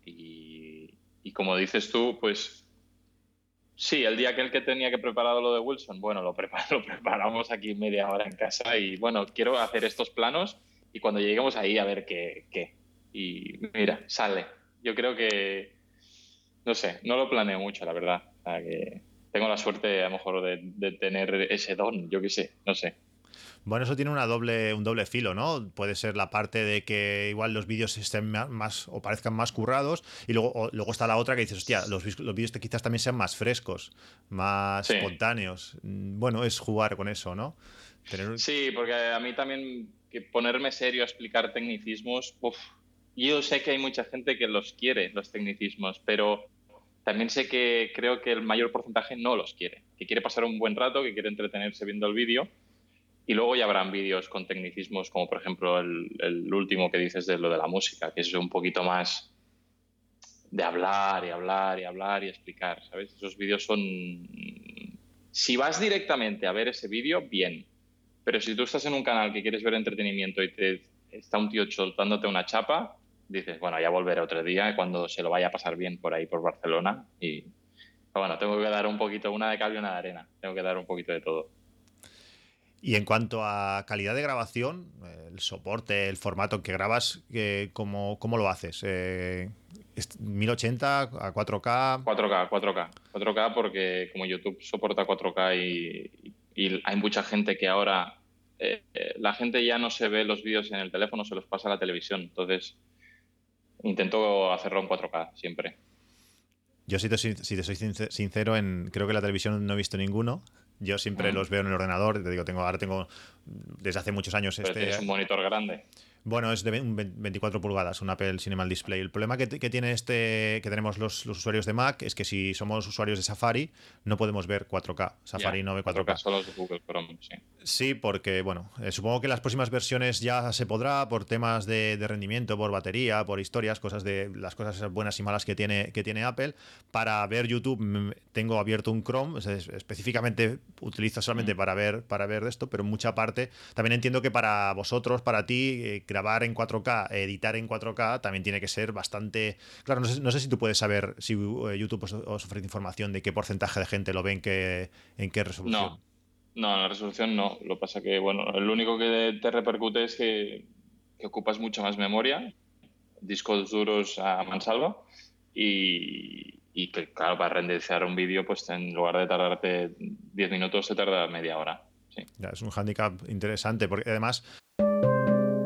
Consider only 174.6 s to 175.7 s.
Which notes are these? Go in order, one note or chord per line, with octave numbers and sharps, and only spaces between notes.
G#3 D5
C3 C5
G#3 D5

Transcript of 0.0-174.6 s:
Y, y como dices tú, pues Sí, el día que el que tenía que preparar lo de Wilson, bueno, lo, lo preparamos aquí media hora en casa y bueno, quiero hacer estos planos y cuando lleguemos ahí a ver qué, qué. Y mira, sale. Yo creo que, no sé, no lo planeo mucho, la verdad. O sea, que tengo la suerte a lo mejor de, de tener ese don, yo qué sé, no sé. Bueno, eso tiene una doble, un doble filo, ¿no? Puede ser la parte de que igual los vídeos estén más o parezcan más currados y luego, luego está la otra que dices, hostia, los, los vídeos quizás también sean más frescos, más espontáneos. Mm, bueno, es jugar con eso, ¿no? Sí, porque a mí también que ponerme serio a explicar tecnicismos, uf, yo sé que hay mucha gente que los quiere, los tecnicismos, pero también sé que creo que el mayor porcentaje no los quiere, que quiere pasar un buen rato, que quiere entretenerse viendo el vídeo y luego ya habrán vídeos con tecnicismos, como por ejemplo el, último que dices de lo de la música, que es un poquito más de hablar y hablar y hablar y explicar, ¿sabes? Esos vídeos son... Si vas directamente a ver ese vídeo, bien. Pero si tú estás en un canal que quieres ver entretenimiento y te está un tío soltándote una chapa, dices, bueno, ya volveré otro día cuando se lo vaya a pasar bien por ahí, por Barcelona. Y bueno, tengo que dar un poquito, una de cal y una de arena. Tengo que dar un poquito de todo. Y en cuanto a calidad de grabación, el soporte, el formato en que grabas, ¿cómo, ¿cómo, lo haces? Eh, ¿1080 a 4K? 4K, 4K. 4K porque como YouTube soporta 4K y, hay mucha gente que ahora... Eh, la gente ya no se ve los vídeos en el teléfono, se los pasa a la televisión. Entonces, intento hacerlo en 4K siempre. Yo si te, si te soy sincero, en, creo que la televisión no he visto ninguno. Yo siempre los veo en el ordenador. Te digo, tengo, ahora tengo desde hace muchos años este. Es un monitor grande. Bueno, es de 24 pulgadas, un Apple Cinema Display. El problema que, tiene este, que tenemos los, usuarios de Mac es que si somos usuarios de Safari, no podemos ver 4K. Safari no ve 4K. 4K solo de Google Chrome, sí. Sí, porque, bueno, eh, supongo que las próximas versiones ya se podrá por temas de, rendimiento, por batería, por historias, cosas de las cosas buenas y malas que tiene, que tiene Apple. Para ver YouTube mm, tengo abierto un Chrome, específicamente utilizo solamente mm. para ver para ver esto, pero en mucha parte también entiendo que para vosotros, para ti, eh, grabar en 4K, editar en 4K, también tiene que ser bastante... Claro, no sé, si tú puedes saber si eh, YouTube os, ofrece información de qué porcentaje de gente lo ve en qué, en qué resolución. No, no, en la resolución no. Lo pasa que, bueno, lo único que te repercute es que, ocupas mucha más memoria, discos duros a mansalva y, y que, claro, para renderizar un vídeo, pues en lugar de tardarte 10 minutos, te tarda media hora. Sí. es un hándicap interesante, porque además